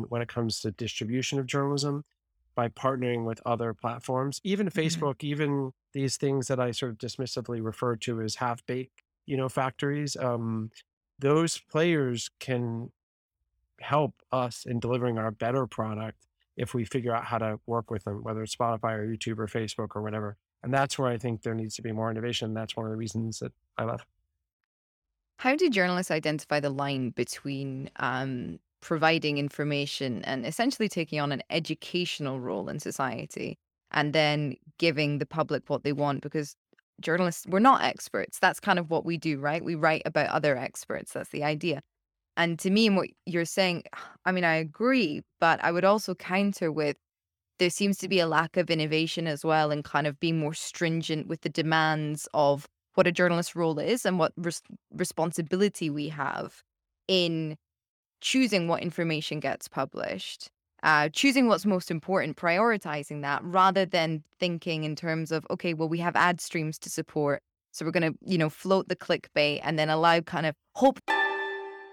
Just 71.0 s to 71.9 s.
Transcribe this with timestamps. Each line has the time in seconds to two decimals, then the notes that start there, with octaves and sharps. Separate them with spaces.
71.08 G4 A5